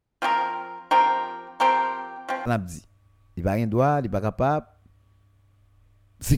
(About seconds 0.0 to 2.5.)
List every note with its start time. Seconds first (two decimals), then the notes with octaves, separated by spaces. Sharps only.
0.22 F3 C4 G4 A#4
0.91 F3 C4 G4 A#4
1.60 F3 C4 G4 A#4
2.29 F3 C4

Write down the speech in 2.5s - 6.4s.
n'a pas dit. Il va rien droit, il pas capable. C'est